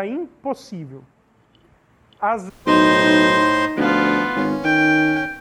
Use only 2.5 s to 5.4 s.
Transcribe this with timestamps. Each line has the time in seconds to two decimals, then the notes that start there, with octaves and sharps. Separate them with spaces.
2.67 B1 A2 D#4 C5 C6
3.77 D2 F3 B3 F4
4.35 G#1 C#4
4.64 D#3 G5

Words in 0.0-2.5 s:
impossível. As